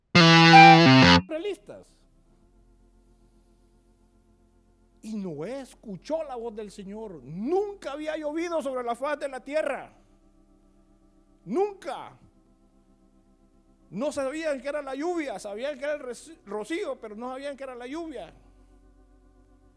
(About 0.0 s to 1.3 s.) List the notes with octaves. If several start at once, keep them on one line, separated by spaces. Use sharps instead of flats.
F3
E3
G5
C3
F2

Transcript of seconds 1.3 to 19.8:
realistas. Y Noé escuchó la voz del Señor. Nunca había llovido sobre la faz de la tierra. Nunca. No sabían que era la lluvia, sabían que era el rocío, pero no sabían que era la lluvia.